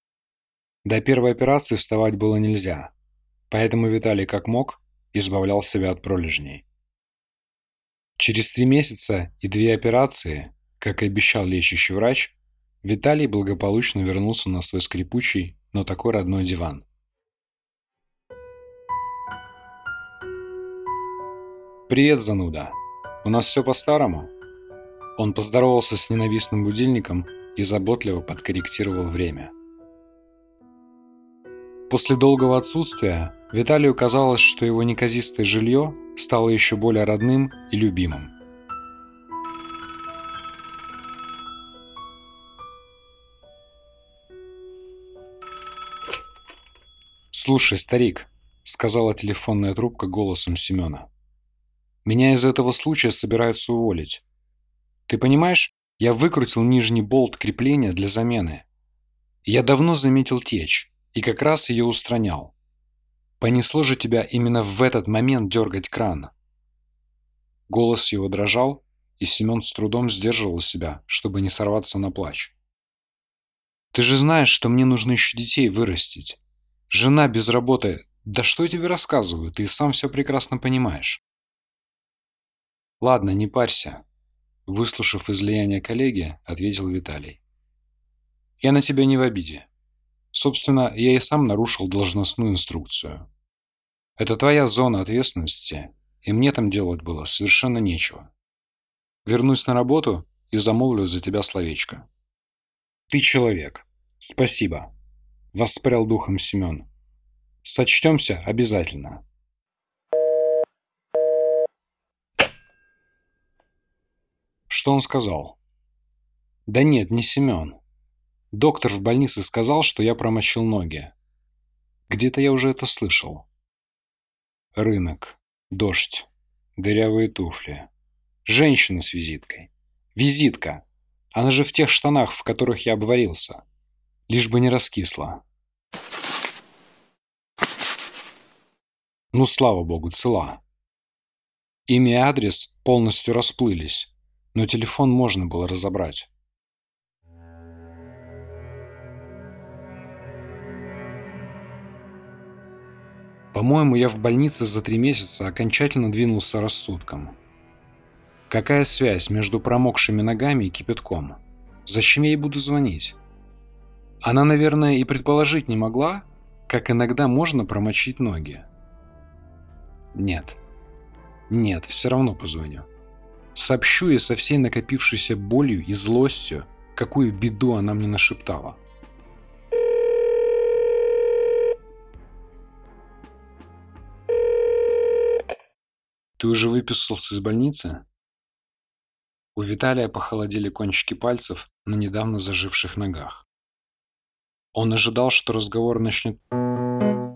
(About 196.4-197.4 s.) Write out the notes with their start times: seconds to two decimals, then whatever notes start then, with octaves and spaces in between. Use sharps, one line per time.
196.52 B2
196.76 B2
197.00 B2 G#3 B3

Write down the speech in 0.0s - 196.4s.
До первой операции вставать было нельзя, поэтому Виталий как мог избавлял себя от пролежней. Через три месяца и две операции, как и обещал лечащий врач, Виталий благополучно вернулся на свой скрипучий, но такой родной диван. «Привет, зануда. У нас все по-старому?» Он поздоровался с ненавистным будильником и заботливо подкорректировал время. После долгого отсутствия Виталию казалось, что его неказистое жилье стало еще более родным и любимым. «Слушай, старик»,— сказала телефонная трубка голосом Семена,— «меня из этого случая собираются уволить. Ты понимаешь, я выкрутил нижний болт крепления для замены. Я давно заметил течь и как раз ее устранял. Понесло же тебя именно в этот момент дергать кран. Голос его дрожал, и Семен с трудом сдерживал себя, чтобы не сорваться на плач. Ты же знаешь, что мне нужно еще детей вырастить. Жена без работы. Да что я тебе рассказываю, ты сам все прекрасно понимаешь. Ладно, не парься. Выслушав излияние коллеги, ответил Виталий. «Я на тебя не в обиде. Собственно, я и сам нарушил должностную инструкцию. Это твоя зона ответственности, и мне там делать было совершенно нечего. Вернусь на работу и замолвлю за тебя словечко». «Ты человек. Спасибо»,— воспрял духом Семен. «Сочтемся обязательно». Что он сказал? Да нет, не Семен. Доктор в больнице сказал, что я промочил ноги. Где-то я уже это слышал. Рынок, дождь, дырявые туфли. Женщина с визиткой. Визитка. Она же в тех штанах, в которых я обварился. Лишь бы не раскисла. Ну, слава богу, цела. Имя и адрес полностью расплылись но телефон можно было разобрать. По-моему, я в больнице за три месяца окончательно двинулся рассудком. Какая связь между промокшими ногами и кипятком? Зачем я ей буду звонить? Она, наверное, и предположить не могла, как иногда можно промочить ноги. Нет. Нет, все равно позвоню. Сообщу ей со всей накопившейся болью и злостью, какую беду она мне нашептала. «Ты уже выписался из больницы?» У Виталия похолодели кончики пальцев на недавно заживших ногах. Он ожидал, что разговор начнет